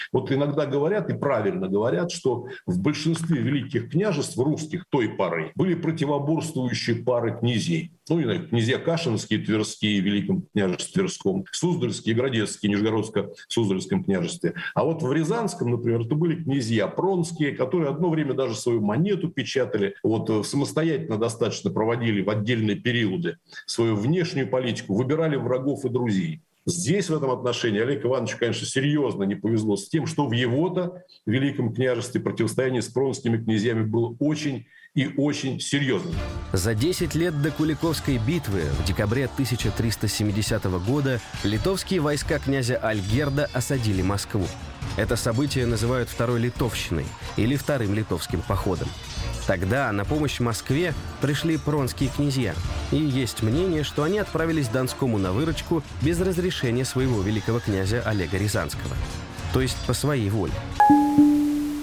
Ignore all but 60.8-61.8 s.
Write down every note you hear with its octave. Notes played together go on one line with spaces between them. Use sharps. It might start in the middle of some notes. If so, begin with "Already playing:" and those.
Already playing: G#5
D4
D4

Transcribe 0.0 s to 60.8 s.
Вот иногда говорят, и правильно говорят, что в большинстве великих княжеств русских той поры были противоборствующие пары князей ну, знаю, князья Кашинские, Тверские, Великом княжестве Тверском, Суздальские, Градецкие, Нижегородско-Суздальском княжестве. А вот в Рязанском, например, это были князья Пронские, которые одно время даже свою монету печатали, вот э, самостоятельно достаточно проводили в отдельные периоды свою внешнюю политику, выбирали врагов и друзей. Здесь в этом отношении Олег Иванович, конечно, серьезно не повезло с тем, что в его-то Великом княжестве противостояние с пронскими князьями было очень и очень серьезным. За 10 лет до Куликовской битвы в декабре 1370 года литовские войска князя Альгерда осадили Москву. Это событие называют Второй Литовщиной или Вторым Литовским походом. Тогда на помощь Москве пришли пронские князья. И есть мнение, что они отправились Донскому на выручку без разрешения своего великого князя Олега Рязанского. То есть по своей воле.